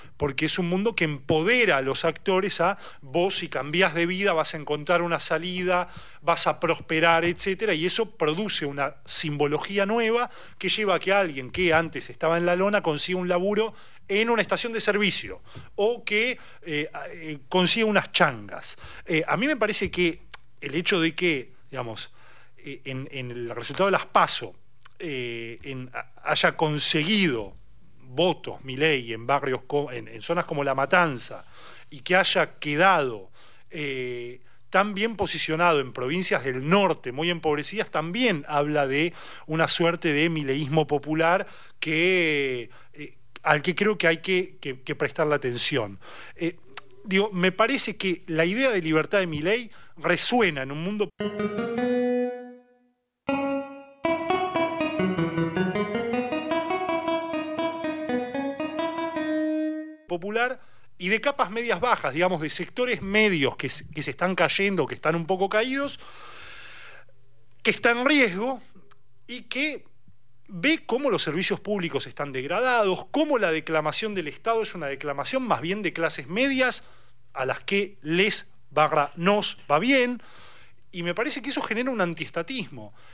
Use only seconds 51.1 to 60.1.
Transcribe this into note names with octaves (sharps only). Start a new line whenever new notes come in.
G#3
G#3
A#3
B3
C#4
E4
F#4
E4
D#4
F#3
E3
E3
F#3
G#3
A#3
B3
D#4
E4
F#4
E4
E4
D#4
E4
D#4
B3
C#4
D#4
E4
E4
D#4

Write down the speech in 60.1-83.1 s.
popular y de capas medias bajas, digamos, de sectores medios que, se están cayendo, que están un poco caídos, que está en riesgo y que ve cómo los servicios públicos están degradados, cómo la declamación del Estado es una declamación más bien de clases medias a las que les barra nos va bien, y me parece que eso genera un antiestatismo.